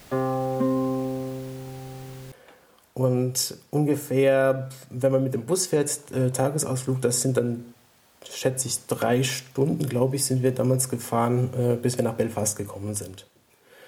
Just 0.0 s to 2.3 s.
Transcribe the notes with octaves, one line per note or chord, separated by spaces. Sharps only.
C3
C4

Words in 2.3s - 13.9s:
Und ungefähr, wenn man mit dem Bus fährt, äh, Tagesausflug, das sind dann, schätze ich, drei Stunden, glaube ich, sind wir damals gefahren, äh, bis wir nach Belfast gekommen sind.